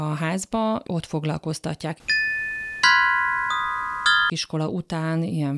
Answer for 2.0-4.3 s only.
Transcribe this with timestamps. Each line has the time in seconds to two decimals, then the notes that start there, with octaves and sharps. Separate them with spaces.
2.08 A6 D#7
2.83 B5 C6 F6 F#6 G#6 B6
3.50 D#6
4.06 D#6 F6 G#6 A6 G7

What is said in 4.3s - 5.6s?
iskola után, ilyen